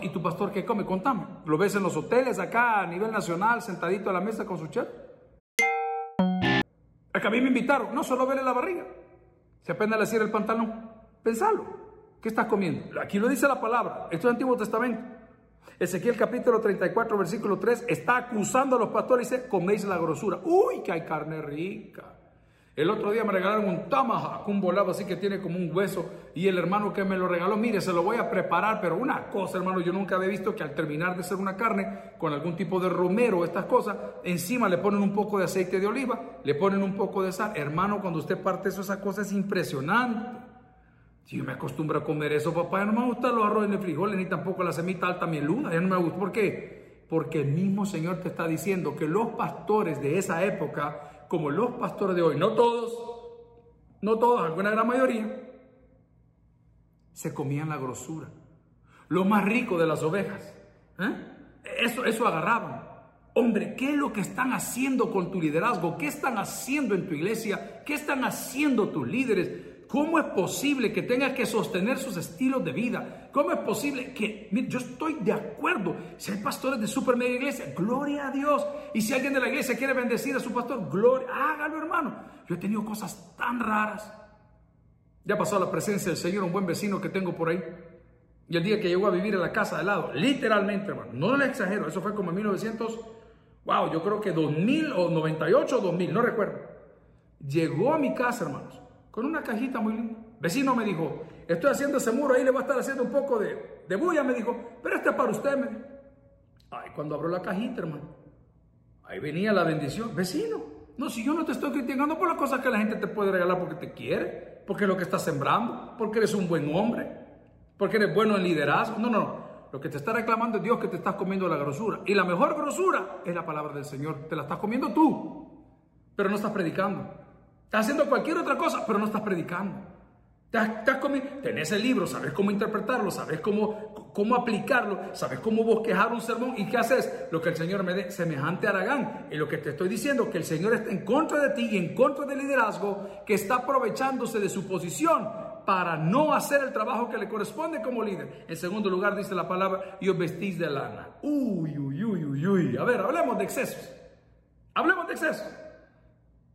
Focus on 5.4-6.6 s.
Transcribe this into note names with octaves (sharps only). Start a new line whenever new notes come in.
A#4 G5 C7
F#3 F#5
C3 G3 E4 G#5 A6